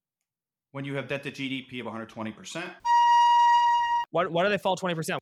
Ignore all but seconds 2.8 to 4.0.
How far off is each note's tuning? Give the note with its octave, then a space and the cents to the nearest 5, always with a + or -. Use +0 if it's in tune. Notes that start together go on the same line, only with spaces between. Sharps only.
A#5 +35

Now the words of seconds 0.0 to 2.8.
when you have debt to GDP of 120%.